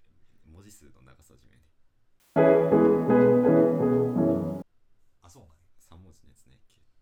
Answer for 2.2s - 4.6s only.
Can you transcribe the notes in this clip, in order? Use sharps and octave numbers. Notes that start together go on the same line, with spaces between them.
E3 C#4 E4 G#4 B4
E3 G#3 B3 G#4
B2 G#3 B3 G#4 B4
E3 C#4 G#4 B4
B2 B3 G#4
F#2 E3 C#4